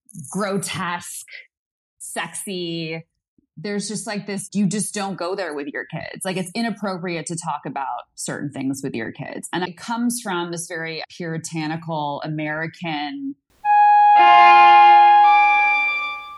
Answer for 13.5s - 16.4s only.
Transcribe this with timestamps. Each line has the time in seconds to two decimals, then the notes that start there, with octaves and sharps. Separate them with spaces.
13.65 G#5
14.16 F4
15.25 D6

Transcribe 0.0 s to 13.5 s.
grotesque, sexy. There's just like this, you just don't go there with your kids. Like it's inappropriate to talk about certain things with your kids. And it comes from this very puritanical American